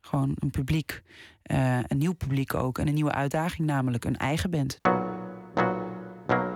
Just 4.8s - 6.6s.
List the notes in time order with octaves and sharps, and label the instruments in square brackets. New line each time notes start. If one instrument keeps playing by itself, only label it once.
[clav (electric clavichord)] B1 A#2 F#3 B3 F#4
B1 A#2 F#3 B3 F#4
B1 B2 F#3 A#3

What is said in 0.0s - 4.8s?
Gewoon een publiek. eh, een nieuw publiek ook. En een nieuwe uitdaging, namelijk een eigen band.